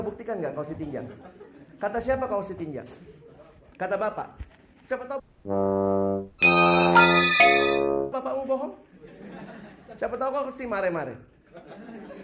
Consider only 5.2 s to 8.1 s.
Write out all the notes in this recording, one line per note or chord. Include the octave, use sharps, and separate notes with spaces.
G2
F2 G5 D#6 E6 D#7
A#5 D#6 F6 A6 B6
C#2 F5 C#7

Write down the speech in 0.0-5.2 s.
buktikan nggak kau si tinjak? Kata siapa kau si tinjak? Kata bapak. Siapa tahu